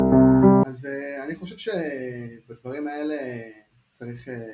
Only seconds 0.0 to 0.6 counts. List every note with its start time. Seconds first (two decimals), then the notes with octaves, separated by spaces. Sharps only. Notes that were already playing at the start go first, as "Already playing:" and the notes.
Already playing: C2
0.12 C3
0.43 G3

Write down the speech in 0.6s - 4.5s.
אז uh, אני חושב שבדברים האלה צריך uh,